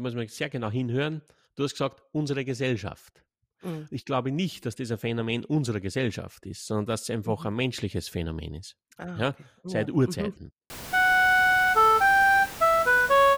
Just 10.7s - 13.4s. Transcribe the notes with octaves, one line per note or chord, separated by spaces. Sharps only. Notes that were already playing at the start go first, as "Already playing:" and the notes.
F#5
A4
G5
E5
B4
C#5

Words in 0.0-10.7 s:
muss man sehr genau hinhören. Du hast gesagt, unsere Gesellschaft. Mm. Ich glaube nicht, dass das ein Phänomen unserer Gesellschaft ist, sondern dass es einfach ein menschliches Phänomen ist. Ah, ja, okay. Seit Urzeiten.